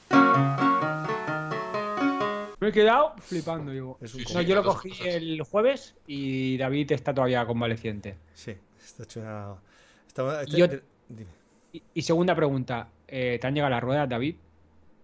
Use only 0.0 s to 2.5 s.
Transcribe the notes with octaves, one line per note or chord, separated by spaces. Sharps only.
F#3 A#3 C#4 F#4
C#3
F#3 A#3 C#4 F#4
D#3
F#3 A3
D#3
F#3 A3
G#3
C#4 F#4
G#3